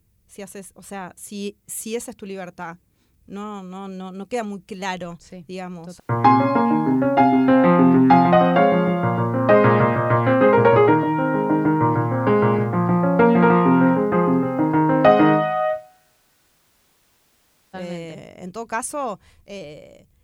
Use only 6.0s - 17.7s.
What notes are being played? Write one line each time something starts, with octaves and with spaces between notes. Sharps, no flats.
A#2
C3 G#5 C6
C#4
A#3
D#3
C3
C#4
C3 F5 G#5
C3
C4
F3
C3
C3
F3 F5 G#5
F3
D#5 F#5
C4
G#3 C#5 F5
F3
F3
A#2
A#2
C4
G#3 C5 D#5
A#2
A#2
A#2
A#2
C4
G#3 G#4 C5
A#4
A#2
A#4 C#5
A#2 G#4
D#3 A#4
D#3
C4
G#3
D#3
D#3
A#2
A#2
C4
G#3
A#2
A#2
F3
F3
C#4
A#3 A#4
F3
A#4
F3
C3
C4
G#3
F3 G#4 C5
C3
C4
D#3
D#3
C4
G#3 D#5 F#5
D#3